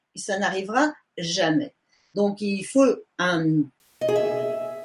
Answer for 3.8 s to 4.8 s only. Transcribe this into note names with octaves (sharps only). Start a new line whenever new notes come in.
D#5
G#4
E5